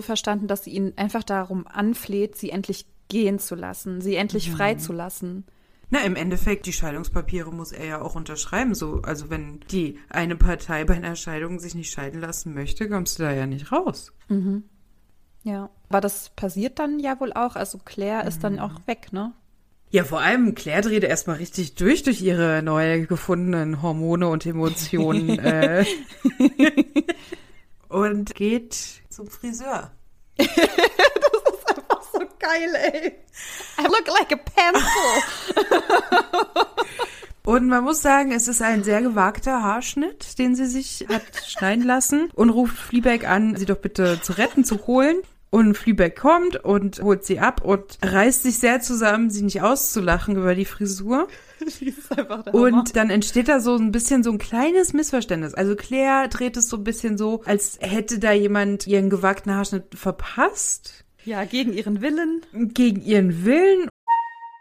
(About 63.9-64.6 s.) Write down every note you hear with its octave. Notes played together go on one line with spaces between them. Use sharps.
A#5